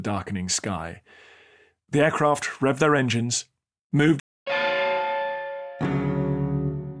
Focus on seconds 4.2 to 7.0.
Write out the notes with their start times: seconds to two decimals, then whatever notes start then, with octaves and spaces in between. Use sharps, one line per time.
4.47 C#5 F5 A5
5.81 D2 C#3 F#3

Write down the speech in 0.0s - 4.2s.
darkening sky. The aircraft revved their engines, moved